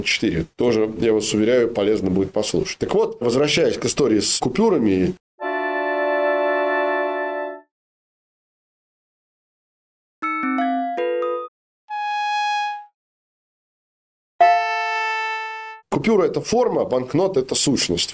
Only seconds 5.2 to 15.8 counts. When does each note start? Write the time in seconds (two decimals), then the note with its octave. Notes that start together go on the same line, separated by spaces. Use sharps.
5.41 D4 F4 F#4 D5 E5 A5
10.22 D#4 E6 C#7
10.43 C4
10.58 F5 G#6
10.97 F4 A4 B4
11.22 D#6
11.91 G#5
14.41 A4 F5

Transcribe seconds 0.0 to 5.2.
4. Тоже, я вас уверяю, полезно будет послушать. Так вот, возвращаясь к истории с купюрами.